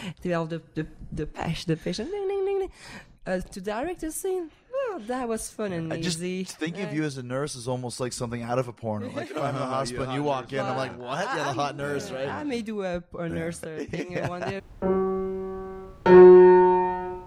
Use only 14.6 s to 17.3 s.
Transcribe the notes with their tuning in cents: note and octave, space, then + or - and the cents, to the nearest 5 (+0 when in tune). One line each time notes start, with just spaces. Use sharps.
F#3 +45
F#3 -30